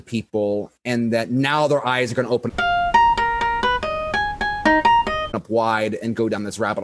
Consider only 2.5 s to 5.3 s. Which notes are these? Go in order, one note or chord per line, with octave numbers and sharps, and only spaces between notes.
F5
A#5
A#4
A#4
B4
D#5
G#5
G#5
D#4
A#5
D#5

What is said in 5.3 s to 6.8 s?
up wide and go down this rabbit